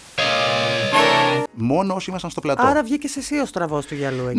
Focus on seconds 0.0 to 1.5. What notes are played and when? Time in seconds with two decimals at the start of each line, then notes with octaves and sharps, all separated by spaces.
0.19 A#2 C#5 D#5 F5
0.93 C3 E3 A3 D4 A#4 C#6